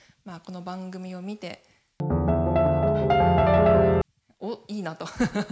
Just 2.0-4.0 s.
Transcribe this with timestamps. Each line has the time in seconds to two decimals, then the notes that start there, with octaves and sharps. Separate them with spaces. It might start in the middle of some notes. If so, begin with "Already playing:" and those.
Already playing: D3 F3
2.10 E2
2.27 E2 E5
2.46 F3
2.56 E5
2.65 D3
2.83 G#3 E5
3.01 C3
3.10 F5
3.20 F2
3.38 F2 E5
3.47 D5
3.54 G#3 E5
3.66 E5
3.74 C3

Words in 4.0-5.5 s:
おいいなと、い。